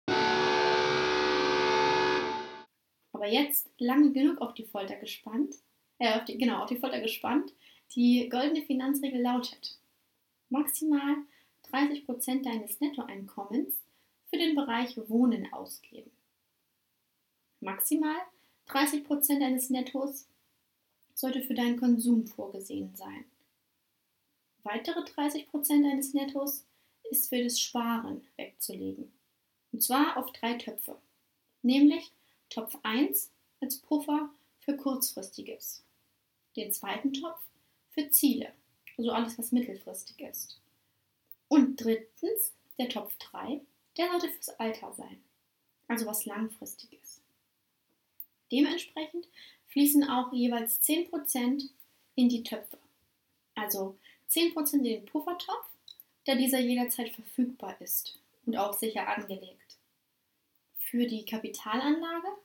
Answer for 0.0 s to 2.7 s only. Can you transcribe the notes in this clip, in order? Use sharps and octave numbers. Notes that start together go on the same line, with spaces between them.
F#4 A4